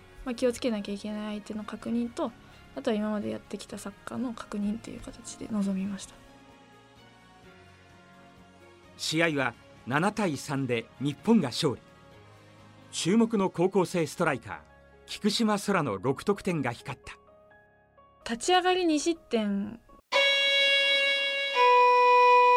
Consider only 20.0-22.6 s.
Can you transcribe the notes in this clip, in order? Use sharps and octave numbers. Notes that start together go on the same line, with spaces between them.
C#5
B4